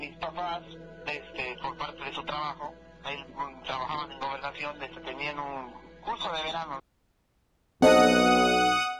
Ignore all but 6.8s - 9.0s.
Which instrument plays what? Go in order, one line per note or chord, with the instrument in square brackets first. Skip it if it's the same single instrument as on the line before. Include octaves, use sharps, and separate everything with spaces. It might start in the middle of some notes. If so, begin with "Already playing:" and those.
[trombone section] B1 [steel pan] C4 A4 D#5 [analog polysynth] F#5 D#6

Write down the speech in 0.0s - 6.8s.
mis papás, este, por parte de su trabajo, mm, trabajaban en gobernación, este, tenían un curso de verano,